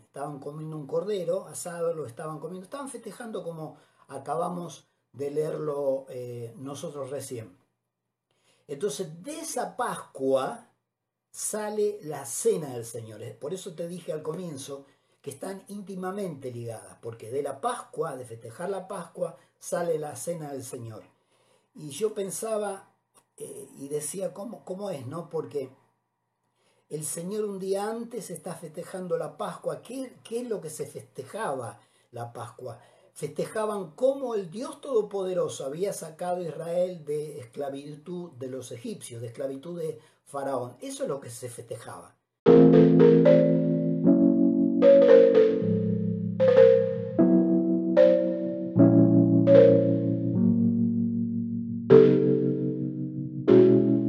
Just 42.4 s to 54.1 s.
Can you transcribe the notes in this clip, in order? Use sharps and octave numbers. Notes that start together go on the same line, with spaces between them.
E3 A3 C4 F4 G#4 A#4
A4 B4
G#4 A#4
C5 D5
F#3 A#3 C#4 E4
B4 C#5
B4
A#4 C5
A4 B4
A2 F3 G#3
C5
B4
A#4 C5
F#3 B3 E4
C5 D5
A#2 F3 G#3 C#4 E4
C#5
A#4 C5
A2 F#3 A#3
C#3 F#3 B3 D#4 G4 A4
B2 G#3 C#4 E4 F#4 G#4